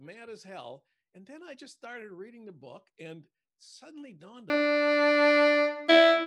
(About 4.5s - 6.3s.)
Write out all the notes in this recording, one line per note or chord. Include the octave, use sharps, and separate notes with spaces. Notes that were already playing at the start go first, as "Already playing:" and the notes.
Already playing: D4
E4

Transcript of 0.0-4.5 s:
mad as hell. And then I just started reading the book, and suddenly dawned